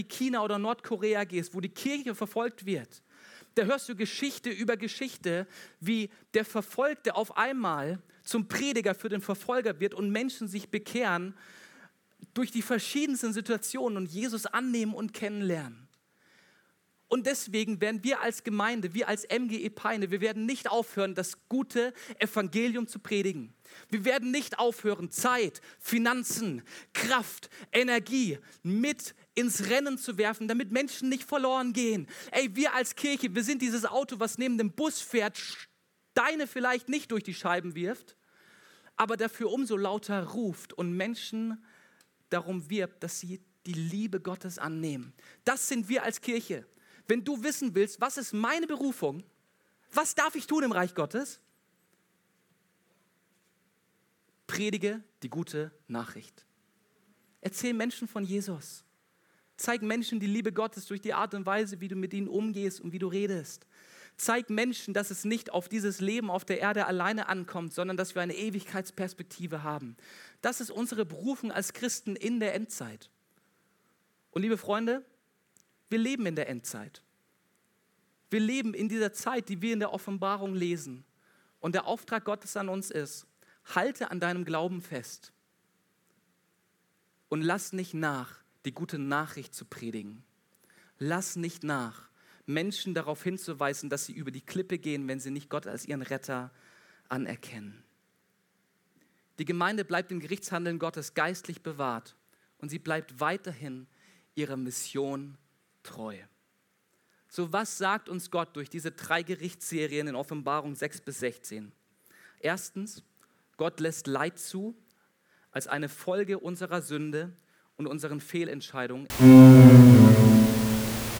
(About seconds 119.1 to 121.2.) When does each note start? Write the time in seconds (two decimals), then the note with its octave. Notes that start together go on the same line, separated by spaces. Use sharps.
119.20 C3
119.54 B2
119.89 A2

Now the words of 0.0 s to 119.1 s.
China oder Nordkorea gehst, wo die Kirche verfolgt wird, da hörst du Geschichte über Geschichte, wie der Verfolgte auf einmal zum Prediger für den Verfolger wird und Menschen sich bekehren durch die verschiedensten Situationen und Jesus annehmen und kennenlernen. Und deswegen werden wir als Gemeinde, wir als MGE Peine, wir werden nicht aufhören, das gute Evangelium zu predigen. Wir werden nicht aufhören, Zeit, Finanzen, Kraft, Energie mit ins Rennen zu werfen, damit Menschen nicht verloren gehen. Ey, wir als Kirche, wir sind dieses Auto, was neben dem Bus fährt, Steine vielleicht nicht durch die Scheiben wirft, aber dafür umso lauter ruft und Menschen darum wirbt, dass sie die Liebe Gottes annehmen. Das sind wir als Kirche wenn du wissen willst, was ist meine Berufung, was darf ich tun im Reich Gottes? Predige die gute Nachricht. Erzähl Menschen von Jesus. Zeig Menschen die Liebe Gottes durch die Art und Weise, wie du mit ihnen umgehst und wie du redest. Zeig Menschen, dass es nicht auf dieses Leben auf der Erde alleine ankommt, sondern dass wir eine Ewigkeitsperspektive haben. Das ist unsere Berufung als Christen in der Endzeit. Und liebe Freunde, wir leben in der Endzeit. Wir leben in dieser Zeit, die wir in der Offenbarung lesen. Und der Auftrag Gottes an uns ist, halte an deinem Glauben fest und lass nicht nach, die gute Nachricht zu predigen. Lass nicht nach, Menschen darauf hinzuweisen, dass sie über die Klippe gehen, wenn sie nicht Gott als ihren Retter anerkennen. Die Gemeinde bleibt im Gerichtshandeln Gottes geistlich bewahrt und sie bleibt weiterhin ihrer Mission treu. So was sagt uns Gott durch diese drei Gerichtsserien in Offenbarung 6 bis 16? Erstens, Gott lässt Leid zu, als eine Folge unserer Sünde und unseren Fehlentscheidungen.